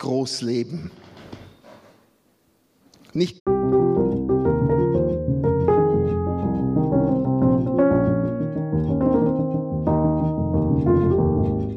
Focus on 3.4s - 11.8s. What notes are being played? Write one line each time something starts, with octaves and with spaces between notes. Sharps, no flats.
C2 G4
C3
G4
F3
C2 A#4
C2
C3 G4
D#2 A#4
C#3
A#4
F3
D#2 C5
D#2
C#3
F1 A#4
F2
G#4
D#3
F1
F1
F2
C2
C3
D#3
C2 C#4
C2 C4
C3 C4
A#1 C4
A#2
C4
F3 C#4
A#1
A#1
A#2
D#3
D#3
D#2
D#2 C#4
C4
D#3
A#3
D#3 C4
D#3
D#3
D#2
D#2 D#4
D#3
D#3
F1
D#2
C#3
F1 F4
F1
G4
D#2
G#1